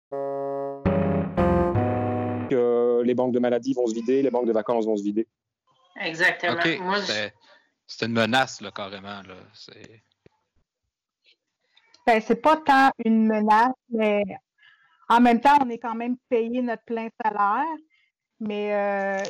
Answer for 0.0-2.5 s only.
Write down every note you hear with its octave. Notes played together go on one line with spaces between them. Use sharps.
C#3
F#2 C#3 E3 G3
C2 F2 F3 G3
G#2 B2 B3